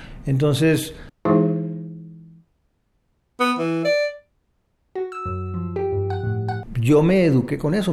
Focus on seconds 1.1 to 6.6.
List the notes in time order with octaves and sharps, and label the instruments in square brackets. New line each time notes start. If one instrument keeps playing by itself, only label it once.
[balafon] E3 G#3 D#4 E4 G#4 C5
[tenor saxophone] B3
E3
D5
[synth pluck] F#4
E6
F#2
F3
G4
G2
F#5
A2
F#5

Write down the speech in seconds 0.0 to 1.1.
Entonces